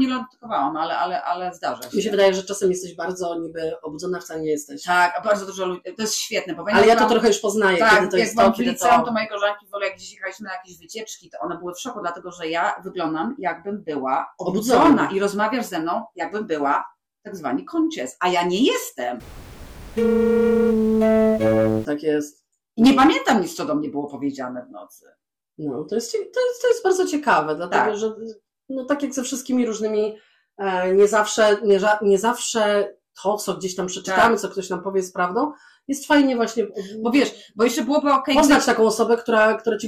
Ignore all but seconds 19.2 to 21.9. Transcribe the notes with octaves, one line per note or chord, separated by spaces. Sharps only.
A3 A#4
E5
A2 C#5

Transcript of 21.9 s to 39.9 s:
Tak jest. I nie pamiętam nic, co do mnie było powiedziane w nocy. No, to jest, to jest, to jest bardzo ciekawe, dlatego Tak. że no, tak jak ze wszystkimi różnymi, e, nie, zawsze, nie, nie zawsze to, co gdzieś tam przeczytamy, Tak. co ktoś nam powie jest prawdą, jest fajnie właśnie Bo wiesz, bo jeszcze byłoby okej, poznać taką osobę, która, która ci